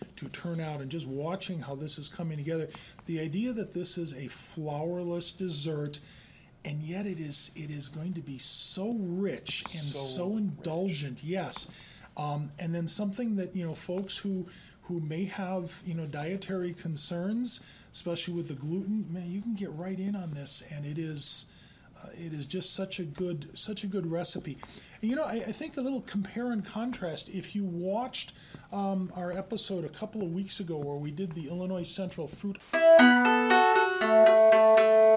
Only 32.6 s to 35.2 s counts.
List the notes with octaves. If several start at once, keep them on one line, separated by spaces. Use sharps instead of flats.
E4
B3 B5
A4
F#4
F#4
A3
A3
A3
A3